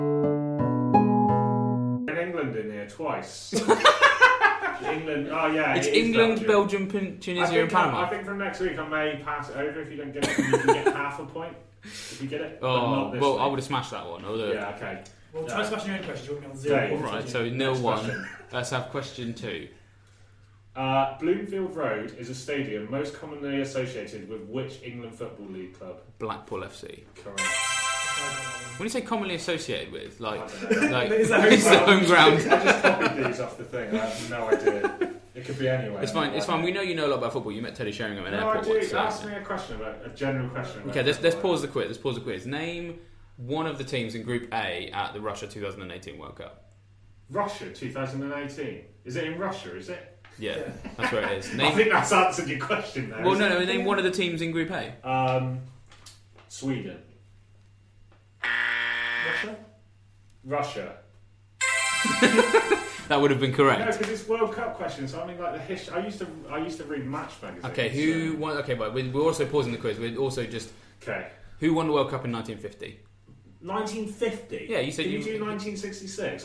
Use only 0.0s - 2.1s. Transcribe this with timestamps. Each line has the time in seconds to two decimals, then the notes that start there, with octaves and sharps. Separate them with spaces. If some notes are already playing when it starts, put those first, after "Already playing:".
Already playing: D3 A3
0.23 D4
0.59 B2
0.93 G#3 G#5
1.28 B2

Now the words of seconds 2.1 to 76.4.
written England in here twice. England. Oh yeah. It's it is England, Belgium. Belgium, Pun- Tunisia, and Panama. I think from next week I may pass it over if you don't get it. You can get half a point if you get it. but oh not this well, week. I would have smashed that one. Although, Yeah. Okay. Well, try Yeah. smashing your own question. You want me on zero. Okay. all points, right. So you? nil Next one. question. Let's have question two. Uh, Bloomfield Road is a stadium most commonly associated with which England Football League club? Blackpool FC. Correct. When you say commonly associated with, like, I don't know. like It's it's, a the home home ground. I just copied these off the thing. I have no idea. It could be anywhere. It's fine. It's fine. We know you know a lot about football. You met Teddy Sheringham at an No, I airport. do. once, so- Ask me a question about a general question. about Okay, let's, let's pause the quiz. Let's pause the quiz. Name one of the teams in Group A at the Russia 2018 World Cup. Russia 2018. Is it in Russia? Is it? Yeah, Yeah. that's where it is. I think that's answered your question there. Well, isn't no, no. Name one of the teams in Group A. Um, Sweden, Russia? Russia. That would have been correct. No, correct. because it's World Cup questions. So I mean, like the history. I used to. I used to read Match magazine. Okay, who won? Okay, but we're we're also pausing the quiz. We're also just Okay. who won the World Cup in 1950. 1950. Yeah, you said you, you- do 1966?